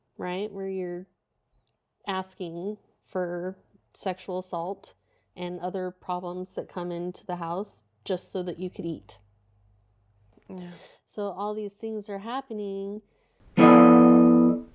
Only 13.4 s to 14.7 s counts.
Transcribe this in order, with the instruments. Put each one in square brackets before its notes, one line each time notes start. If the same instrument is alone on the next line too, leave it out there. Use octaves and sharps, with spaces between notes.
[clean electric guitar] F3 B3 E4 A4 D5 D#5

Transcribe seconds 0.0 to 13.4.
right? Where you're asking for sexual assault and other problems that come into the house just so that you could eat. Yeah. So all these things are happening